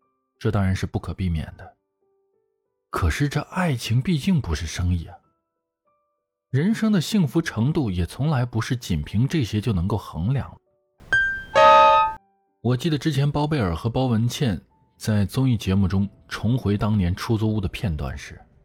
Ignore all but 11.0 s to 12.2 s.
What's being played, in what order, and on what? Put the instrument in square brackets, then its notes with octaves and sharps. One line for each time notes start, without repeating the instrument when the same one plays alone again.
[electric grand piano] G6
[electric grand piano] C#5 D#5 [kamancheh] A5 D#6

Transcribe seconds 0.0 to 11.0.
这当然是不可避免的，可是这爱情毕竟不是生意啊。人生的幸福程度也从来不是仅凭这些就能够衡量。